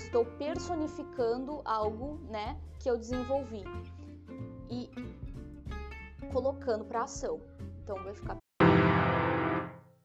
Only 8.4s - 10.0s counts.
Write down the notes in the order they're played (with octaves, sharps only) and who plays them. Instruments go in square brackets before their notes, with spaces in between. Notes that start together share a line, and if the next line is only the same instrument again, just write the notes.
[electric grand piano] F2 G#2 C3 E3